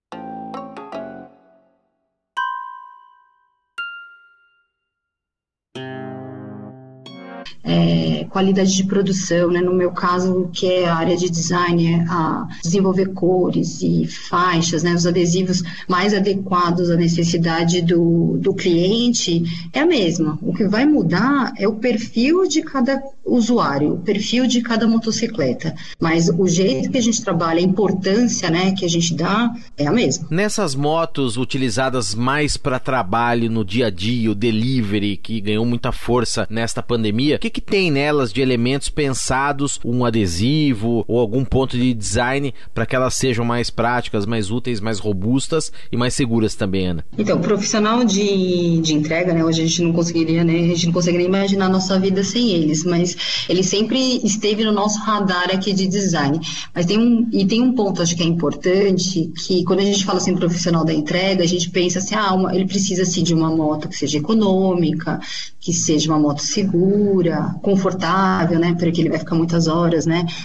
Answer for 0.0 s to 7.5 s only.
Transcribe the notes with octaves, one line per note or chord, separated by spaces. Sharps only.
A1 F3 G5
C4 C#5
C#3 G#4 A5
F#1 C#4 G4 C5 E5 F#5
B5 C6 G6
F6 F7
G#2 C3
F#3 A#3 C4 C#6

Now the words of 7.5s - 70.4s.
é, qualidade de produção, né? no meu caso, que é a área de design, é a desenvolver cores e faixas, né? os adesivos mais adequados à necessidade do, do cliente, é a mesma. O que vai mudar é o perfil de cada usuário, o perfil de cada motocicleta, mas o jeito que a gente trabalha, a importância, né, que a gente dá é a mesma. Nessas motos utilizadas mais para trabalho no dia a dia, o delivery que ganhou muita força nesta pandemia, o que, que tem nelas de elementos pensados, um adesivo ou algum ponto de design para que elas sejam mais práticas, mais úteis, mais robustas e mais seguras também, Ana? Então, profissional de, de entrega, né, hoje a gente não conseguiria, né, a gente não consegue nem imaginar a nossa vida sem eles, mas ele sempre esteve no nosso radar aqui de design. Mas tem um, e tem um ponto, acho que é importante, que quando a gente fala assim, profissional da entrega, a gente pensa assim, ah, uma, ele precisa assim, de uma moto que seja econômica, que seja uma moto segura, confortável, né, porque ele vai ficar muitas horas, né,